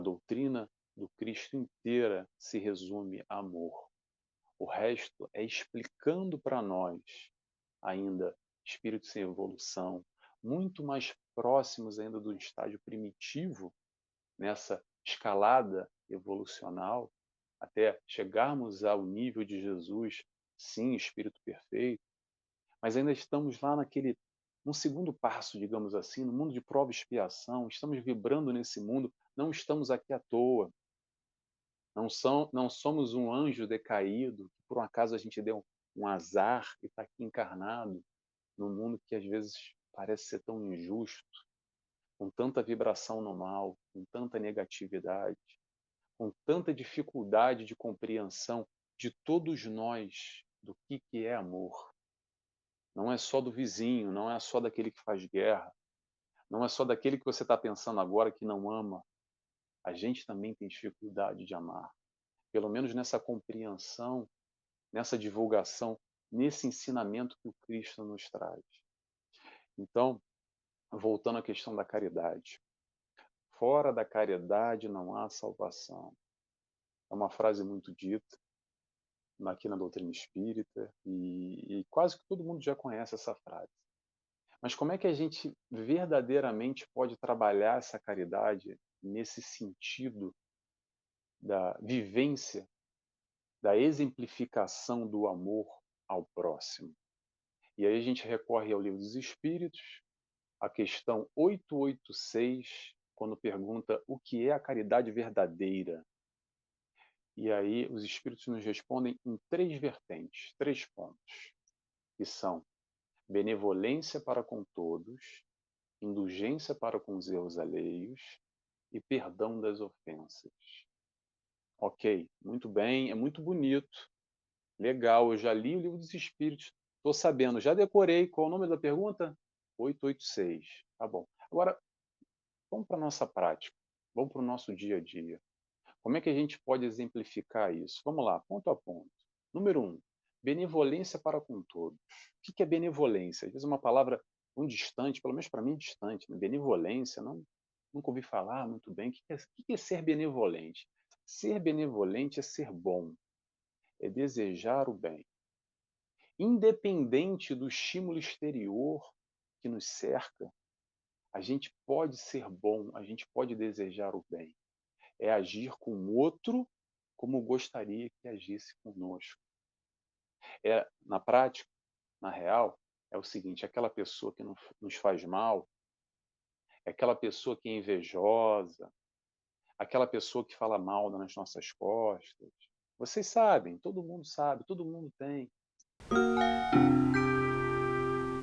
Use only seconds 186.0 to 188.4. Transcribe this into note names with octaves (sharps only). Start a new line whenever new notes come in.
A#3 F#4 D#6 F6
F5 F#5 G#5
F2 C3 D4
G4 G6 B6 D7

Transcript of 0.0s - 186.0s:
doutrina do Cristo inteira se resume a amor. O resto é explicando para nós, ainda espíritos em evolução, muito mais próximos ainda do estágio primitivo, nessa escalada evolucional, até chegarmos ao nível de Jesus, sim, espírito perfeito, mas ainda estamos lá naquele um segundo passo, digamos assim, no mundo de prova e expiação, estamos vibrando nesse mundo, não estamos aqui à toa. Não, são, não somos um anjo decaído, que por um acaso a gente deu um azar e está aqui encarnado num mundo que às vezes parece ser tão injusto, com tanta vibração no mal, com tanta negatividade, com tanta dificuldade de compreensão de todos nós do que, que é amor. Não é só do vizinho, não é só daquele que faz guerra, não é só daquele que você está pensando agora que não ama. A gente também tem dificuldade de amar. Pelo menos nessa compreensão, nessa divulgação, nesse ensinamento que o Cristo nos traz. Então, voltando à questão da caridade. Fora da caridade não há salvação. É uma frase muito dita, aqui na doutrina espírita e, e quase que todo mundo já conhece essa frase. Mas como é que a gente verdadeiramente pode trabalhar essa caridade nesse sentido da vivência, da exemplificação do amor ao próximo? E aí a gente recorre ao Livro dos Espíritos, a questão 886, quando pergunta o que é a caridade verdadeira. E aí os espíritos nos respondem em três vertentes, três pontos, que são benevolência para com todos, indulgência para com os erros alheios e perdão das ofensas. Ok, muito bem, é muito bonito, legal, eu já li o livro dos espíritos, estou sabendo, já decorei, qual é o nome da pergunta? 886, tá bom. Agora, vamos para a nossa prática, vamos para o nosso dia a dia. Como é que a gente pode exemplificar isso? Vamos lá, ponto a ponto. Número um, benevolência para com todos. O que é benevolência? Às vezes é uma palavra um distante, pelo menos para mim distante. Né? Benevolência, não, nunca ouvi falar muito bem. O que é, o que é ser benevolente? Ser benevolente é ser bom, é desejar o bem. Independente do estímulo exterior que nos cerca, a gente pode ser bom, a gente pode desejar o bem é agir com o outro como gostaria que agisse conosco. É, na prática, na real, é o seguinte: aquela pessoa que nos faz mal, aquela pessoa que é invejosa, aquela pessoa que fala mal nas nossas costas. Vocês sabem, todo mundo sabe, todo mundo tem.